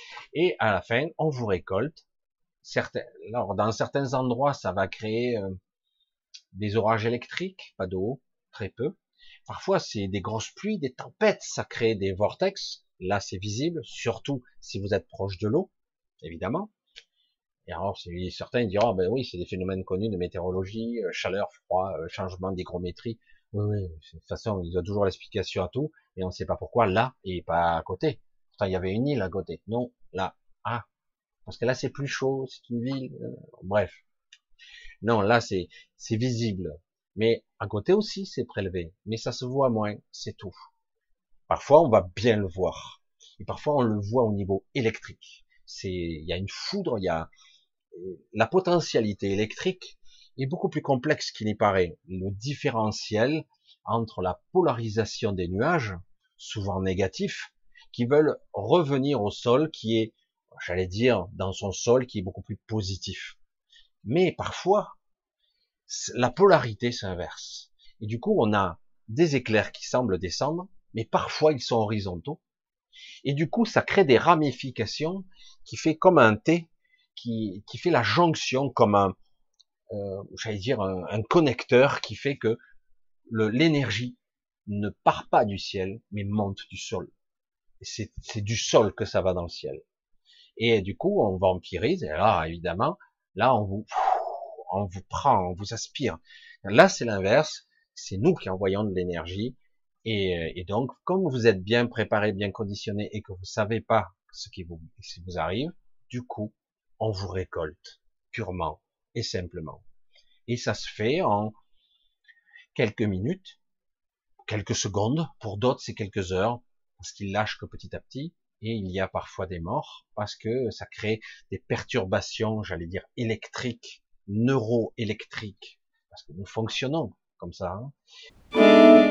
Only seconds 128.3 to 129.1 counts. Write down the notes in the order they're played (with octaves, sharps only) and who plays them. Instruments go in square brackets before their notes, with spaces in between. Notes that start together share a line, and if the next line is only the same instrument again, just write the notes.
[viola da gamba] G#3 D4 D5 [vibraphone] B3 D#4 E5 [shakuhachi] A4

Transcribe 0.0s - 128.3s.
Et à la fin, on vous récolte. Certains, alors dans certains endroits, ça va créer euh, des orages électriques, pas d'eau, très peu. Parfois, c'est des grosses pluies, des tempêtes, ça crée des vortex. Là, c'est visible, surtout si vous êtes proche de l'eau, évidemment. Et alors, certains diront, ben oui, c'est des phénomènes connus de météorologie, euh, chaleur, froid, euh, changement d'hygrométrie. Oui, oui, de toute façon, ils ont toujours l'explication à tout, et on ne sait pas pourquoi là et pas à côté. Pourtant, il y avait une île à côté. Non, là, ah, parce que là, c'est plus chaud, c'est une ville. Euh, bref. Non, là, c'est c'est visible. Mais à côté aussi, c'est prélevé. Mais ça se voit moins, c'est tout. Parfois, on va bien le voir. Et parfois, on le voit au niveau électrique. C'est, il y a une foudre, il y a, la potentialité électrique est beaucoup plus complexe qu'il n'y paraît. Le différentiel entre la polarisation des nuages, souvent négatifs, qui veulent revenir au sol, qui est, j'allais dire, dans son sol, qui est beaucoup plus positif. Mais parfois, la polarité s'inverse. Et du coup, on a des éclairs qui semblent descendre, mais parfois ils sont horizontaux. Et du coup, ça crée des ramifications qui fait comme un T, qui, qui fait la jonction comme un, euh, j'allais dire un, connecteur qui fait que l'énergie ne part pas du ciel, mais monte du sol. C'est du sol que ça va dans le ciel. Et du coup, on vampirise, et là, évidemment, là, on vous, on vous prend, on vous aspire. Là, c'est l'inverse. C'est nous qui envoyons de l'énergie. Et, et, donc, comme vous êtes bien préparé, bien conditionné, et que vous savez pas ce qui vous, ce qui vous arrive, du coup, on vous récolte purement et simplement. Et ça se fait en quelques minutes, quelques secondes. Pour d'autres, c'est quelques heures, parce qu'ils lâchent que petit à petit et il y a parfois des morts parce que ça crée des perturbations, j'allais dire électriques, neuroélectriques, parce que nous fonctionnons comme ça, hein.